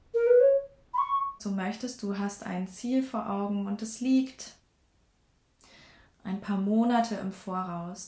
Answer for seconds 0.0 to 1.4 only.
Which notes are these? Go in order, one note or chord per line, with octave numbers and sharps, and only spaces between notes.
A#4
B4
C#5
B5
C#6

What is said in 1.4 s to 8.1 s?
du möchtest, du hast ein Ziel vor Augen und es liegt ein paar Monate im Voraus,